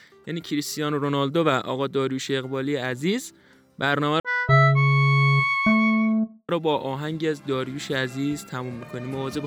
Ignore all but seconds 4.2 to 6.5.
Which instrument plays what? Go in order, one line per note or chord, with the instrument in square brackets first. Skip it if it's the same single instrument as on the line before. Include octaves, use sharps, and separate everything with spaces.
[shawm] B4
[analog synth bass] C#3 [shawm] E5
[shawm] C#6
[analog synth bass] A3